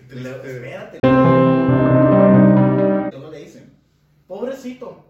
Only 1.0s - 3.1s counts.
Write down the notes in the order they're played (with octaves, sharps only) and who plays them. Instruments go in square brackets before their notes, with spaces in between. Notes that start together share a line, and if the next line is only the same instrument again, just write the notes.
[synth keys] C3 [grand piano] C4
[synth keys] E3
E3
[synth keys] C3 [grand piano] D4
[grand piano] D#4
D4
[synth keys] C3 [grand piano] D#4
[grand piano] D4
[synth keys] G3 [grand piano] D#4
[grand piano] D4
[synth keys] C3 [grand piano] D#4
[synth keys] G3
G3